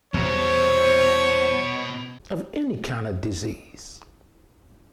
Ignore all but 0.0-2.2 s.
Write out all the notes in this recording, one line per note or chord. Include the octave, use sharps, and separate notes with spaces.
E2 B2 G3 C5 C#5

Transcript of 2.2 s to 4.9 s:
of any kind of disease.